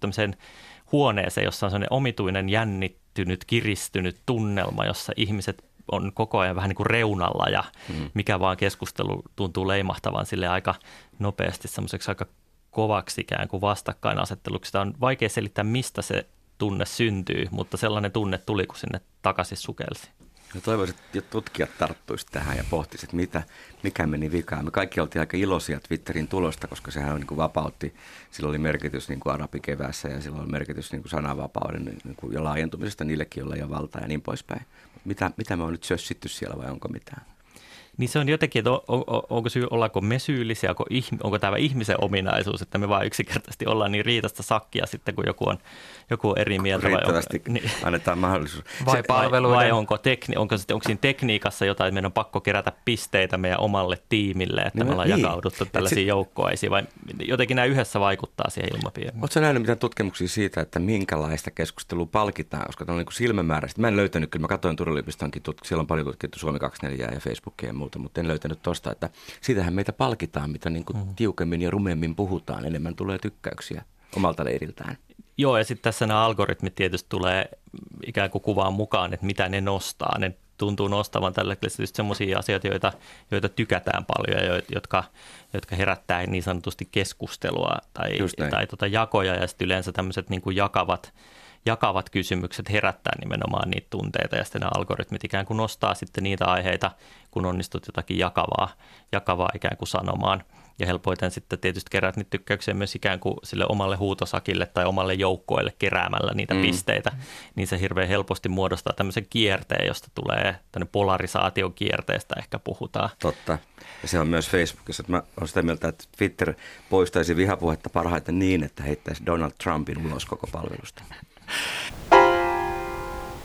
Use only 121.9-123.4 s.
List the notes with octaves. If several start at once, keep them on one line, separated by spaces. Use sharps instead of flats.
F4 G4 C5 G#5 A#5 B5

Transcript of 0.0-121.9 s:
tämmöiseen huoneeseen, jossa on sellainen omituinen jännittynyt, kiristynyt tunnelma, jossa ihmiset on koko ajan vähän niin kuin reunalla ja mm. mikä vaan keskustelu tuntuu leimahtavan sille aika nopeasti semmoiseksi aika kovaksi ikään kuin vastakkainasetteluksi. Sitä on vaikea selittää, mistä se tunne syntyy, mutta sellainen tunne tuli, kun sinne takaisin sukelsi. Ja toivoisin, että tutkijat tarttuisivat tähän ja pohtisivat, mitä, mikä meni vikaan. Me kaikki oltiin aika iloisia Twitterin tulosta, koska sehän niin kuin vapautti. Sillä oli merkitys niin kuin arabikeväässä ja sillä oli merkitys niin kuin sananvapauden niin kuin ja laajentumisesta niillekin, joilla ei ole valtaa ja niin poispäin. Mitä, mitä me on nyt sössitty siellä vai onko mitään? Niin se on jotenkin, että on, on, onko syy, ollaanko me syyllisiä, onko, onko tämä ihmisen ominaisuus, että me vaan yksinkertaisesti ollaan niin riitasta sakkia sitten, kun joku on, joku on eri mieltä. Vai onko, niin, annetaan mahdollisuus. Vai, vai, vai onko, tekni, onko, sitten, onko siinä tekniikassa jotain, että meidän on pakko kerätä pisteitä meidän omalle tiimille, että niin, me ollaan niin. jakauduttu tällaisiin se, joukkoisiin, vai jotenkin nämä yhdessä vaikuttaa siihen ilmapiiriin. Oletko nähnyt mitään tutkimuksia siitä, että minkälaista keskustelua palkitaan, koska on niin silmämääräistä. Mä en löytänyt, kyllä mä katsoin Turun yliopistonkin, siellä on paljon tutkittu Suomi 24 ja Facebookia ja muuta, mutta en löytänyt tuosta, että siitähän meitä palkitaan, mitä niin kuin mm. tiukemmin ja rumemmin puhutaan, enemmän tulee tykkäyksiä omalta leiriltään. Joo, ja sitten tässä nämä algoritmit tietysti tulee ikään kuin kuvaan mukaan, että mitä ne nostaa. Ne tuntuu nostavan tällä hetkellä sellaisia asioita, joita, joita tykätään paljon ja jotka, jotka herättää niin sanotusti keskustelua tai, tai tota jakoja ja sitten yleensä tämmöiset niin jakavat jakavat kysymykset herättää nimenomaan niitä tunteita ja sitten nämä algoritmit ikään kuin nostaa sitten niitä aiheita, kun onnistut jotakin jakavaa, jakavaa ikään kuin sanomaan. Ja helpoiten sitten tietysti kerät niitä tykkäyksiä myös ikään kuin sille omalle huutosakille tai omalle joukkoille keräämällä niitä mm. pisteitä, niin se hirveän helposti muodostaa tämmöisen kierteen, josta tulee tänne polarisaation kierteestä ehkä puhutaan. Totta. Ja se on myös Facebookissa. Että mä olen sitä mieltä, että Twitter poistaisi vihapuhetta parhaiten niin, että heittäisi Donald Trumpin ulos koko palvelusta.